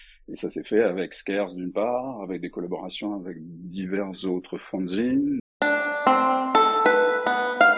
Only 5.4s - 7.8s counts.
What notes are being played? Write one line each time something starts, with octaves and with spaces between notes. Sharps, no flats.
D4
C4
A4
B4
B3
F5